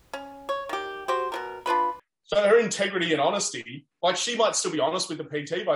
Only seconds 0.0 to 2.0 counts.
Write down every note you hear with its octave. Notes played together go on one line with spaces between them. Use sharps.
C#4
C#5
D#3 G4
F#4 G4 C5
B2 F#3 A#4
D4 F4 B4 B5